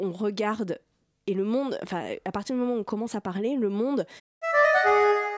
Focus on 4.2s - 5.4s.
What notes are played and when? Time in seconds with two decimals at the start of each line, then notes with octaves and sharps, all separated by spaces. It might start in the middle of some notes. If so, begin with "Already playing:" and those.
4.43 E5
4.53 D5
4.64 D#5
4.74 F#5
4.85 G#4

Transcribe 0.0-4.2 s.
on regarde et le monde, enfin, à partir du moment où on commence à parler, le monde